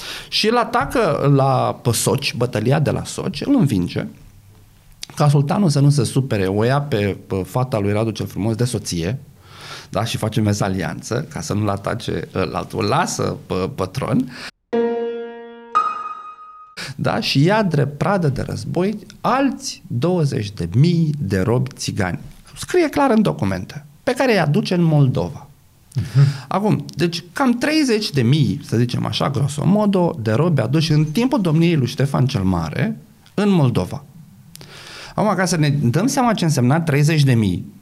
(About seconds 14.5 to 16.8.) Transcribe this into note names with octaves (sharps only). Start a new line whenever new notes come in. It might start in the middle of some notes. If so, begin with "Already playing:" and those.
A#3
D#6